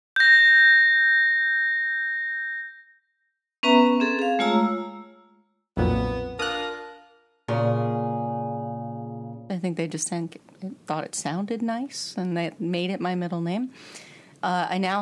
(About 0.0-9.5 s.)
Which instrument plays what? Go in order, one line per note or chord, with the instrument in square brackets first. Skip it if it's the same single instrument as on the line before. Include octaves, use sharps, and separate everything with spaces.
[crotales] G6 A#6
[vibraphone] B3 C#4 B4 E5 A#5
C4 G#4 A4
G#4 F5
G#3 A3 F4 C#5 A#5 E6
[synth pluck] B1 F2 A#2 [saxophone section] B3
[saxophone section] D4 F4 A#4 [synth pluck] D#6 F#6
[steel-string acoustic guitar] A#2 C#3 G#4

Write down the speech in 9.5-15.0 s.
I think they just think, thought it sounded nice and they made it my middle name. Uh, I now